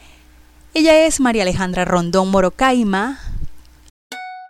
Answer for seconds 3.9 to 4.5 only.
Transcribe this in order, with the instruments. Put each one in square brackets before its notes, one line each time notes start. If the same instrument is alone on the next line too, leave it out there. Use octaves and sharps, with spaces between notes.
[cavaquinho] F#5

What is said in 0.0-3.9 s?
Ella es María Alejandra Rondón Morocaima.